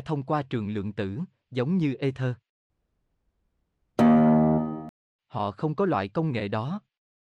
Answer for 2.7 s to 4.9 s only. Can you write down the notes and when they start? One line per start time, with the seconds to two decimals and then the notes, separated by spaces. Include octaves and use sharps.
3.99 D#2